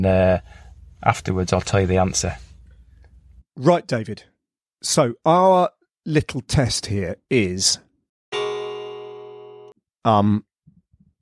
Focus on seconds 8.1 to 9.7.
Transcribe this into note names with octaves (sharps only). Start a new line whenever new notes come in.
B2 G#3 A#4 A#5 C#6 D6